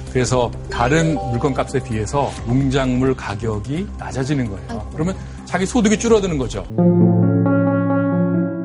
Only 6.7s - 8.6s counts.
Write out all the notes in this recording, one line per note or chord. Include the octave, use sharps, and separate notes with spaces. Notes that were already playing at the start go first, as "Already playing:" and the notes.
Already playing: A2
F3
A2
C#4
C#4
C#4
C#4
F3
E4